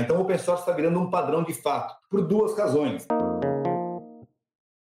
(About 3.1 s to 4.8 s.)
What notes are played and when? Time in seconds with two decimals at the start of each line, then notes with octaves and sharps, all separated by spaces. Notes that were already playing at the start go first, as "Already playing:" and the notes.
Already playing: A#3 D#4
3.20 F2
3.42 C#3
3.65 F3